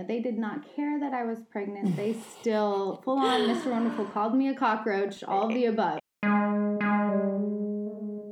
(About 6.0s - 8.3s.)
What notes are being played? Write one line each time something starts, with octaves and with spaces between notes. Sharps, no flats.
G#3
G#3
G3
G#3
A3
G#3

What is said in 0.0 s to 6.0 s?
They did not care that I was pregnant. They still full on, Mr. Wonderful called me a cockroach, all of the above.